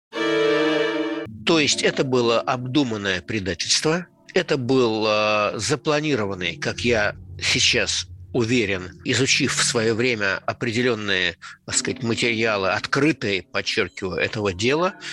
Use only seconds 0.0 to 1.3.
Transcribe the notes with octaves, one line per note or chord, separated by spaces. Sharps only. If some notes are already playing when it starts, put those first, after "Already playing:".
D#3 D#4 E4 A4 A#4 D5